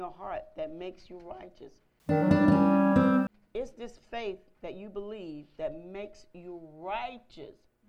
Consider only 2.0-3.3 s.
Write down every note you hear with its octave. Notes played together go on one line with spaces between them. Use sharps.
D#3 D4
F#3
G3 D4
D4
C#4
C4